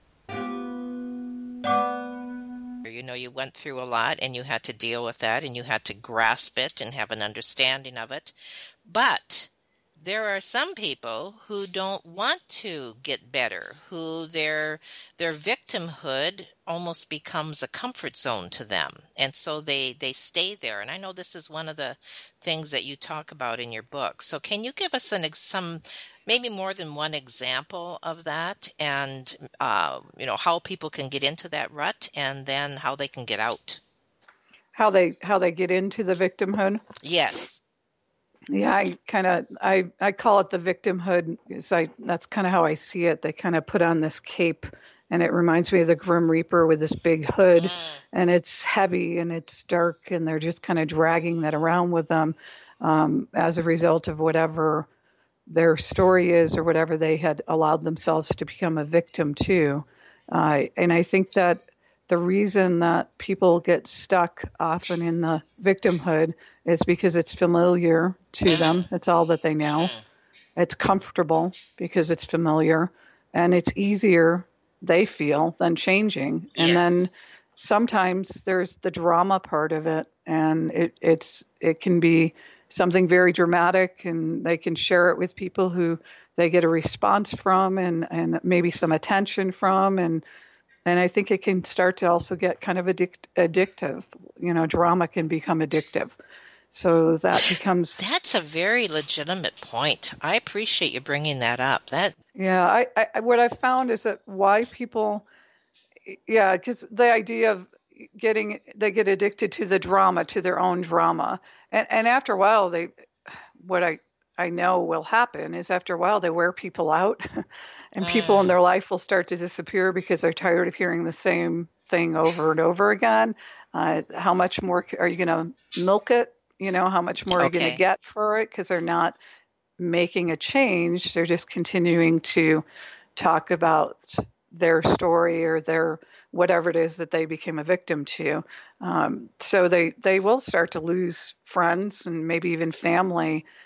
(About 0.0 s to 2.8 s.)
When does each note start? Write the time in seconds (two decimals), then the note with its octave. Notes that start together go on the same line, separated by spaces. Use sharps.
0.29 B3 F4 G4
1.64 B3 D5 F#5 D6